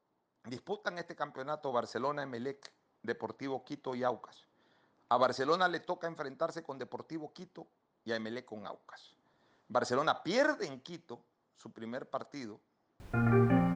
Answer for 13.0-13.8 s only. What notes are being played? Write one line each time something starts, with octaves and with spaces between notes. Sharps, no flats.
A#2 F4
F4
G4
F3 C4 D5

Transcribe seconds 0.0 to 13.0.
disputan este campeonato Barcelona, Emelec, Deportivo Quito y Aucas. A Barcelona le toca enfrentarse con Deportivo Quito y a Emelec con Aucas. Barcelona pierde en Quito su primer partido